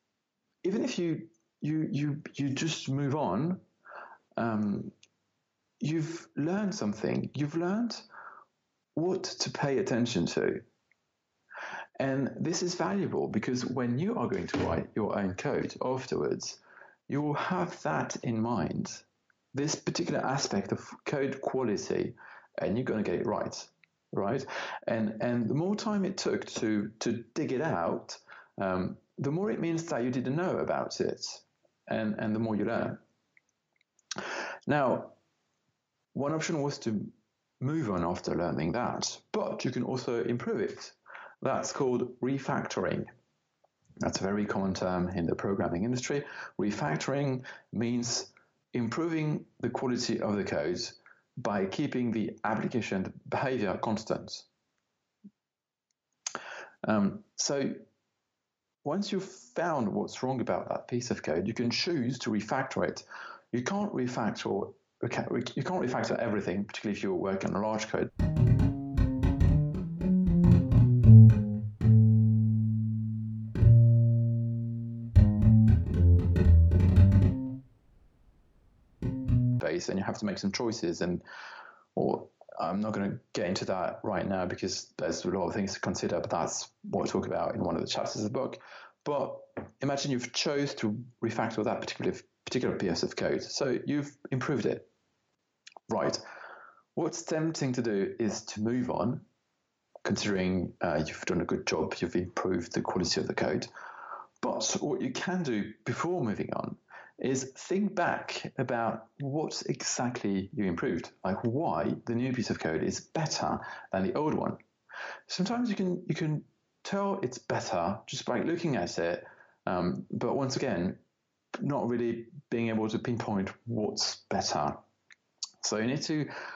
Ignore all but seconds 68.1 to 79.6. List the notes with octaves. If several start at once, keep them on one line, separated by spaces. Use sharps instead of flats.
D#3
B2
C3
C#3
C3
C#3
C#3
D3
E3
F#3
F3
B2
C3
C3
B2
A2
G#2
A2
A2
A#2
G#2
A2
E2
E2
F2
F2
F2
E2
F2
F#2
F2
G2
C#3
C3
C3
B2